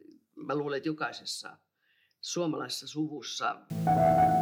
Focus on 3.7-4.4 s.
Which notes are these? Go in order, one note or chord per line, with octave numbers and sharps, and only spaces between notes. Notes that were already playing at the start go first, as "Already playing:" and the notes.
Already playing: A2 E3
F#5
E5
F#5
F#5